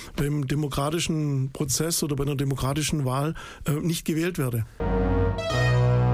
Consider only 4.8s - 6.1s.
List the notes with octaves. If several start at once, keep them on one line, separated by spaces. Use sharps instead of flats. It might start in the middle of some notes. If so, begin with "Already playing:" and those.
Already playing: G#1 F#2 D#3
E5
B1 B2 D#5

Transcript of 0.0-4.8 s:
beim demokratischen Prozess oder bei einer demokratischen Wahl äh, nicht gewählt werde.